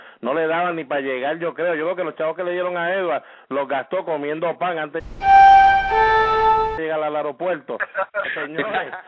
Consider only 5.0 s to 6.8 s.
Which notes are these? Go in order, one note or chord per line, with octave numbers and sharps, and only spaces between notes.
G5
A4